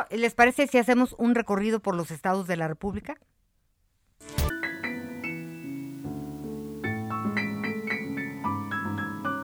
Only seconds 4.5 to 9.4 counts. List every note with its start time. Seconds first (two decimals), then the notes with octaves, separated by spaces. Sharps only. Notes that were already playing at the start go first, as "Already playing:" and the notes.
Already playing: E4 F#6 A6
4.63 G#6 B6
4.83 B3 B6 D7
5.23 E3 C#7 E7
5.64 C#3
6.04 D2
6.44 A3
6.84 A2 A6 C#7
7.10 C#6 E6
7.25 G#3
7.37 B6 D7
7.64 A3 B6 D7
7.87 C#7
7.90 B6 D7
8.04 C#3
8.17 A6 C#7
8.44 G#2 B5 D6
8.71 E6 G#6
8.85 G#2
8.98 E6 G#6
9.24 C#4 D6 F#6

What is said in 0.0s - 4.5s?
¿les parece si hacemos un recorrido por los estados de la República?